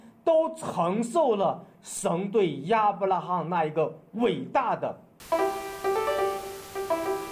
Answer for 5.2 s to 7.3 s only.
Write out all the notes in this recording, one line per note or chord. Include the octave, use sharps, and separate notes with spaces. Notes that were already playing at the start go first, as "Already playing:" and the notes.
E4
G4
G4
A4
D5
G4
G4
E4
G4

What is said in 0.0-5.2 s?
都承受了神对亚伯拉罕那一个伟大的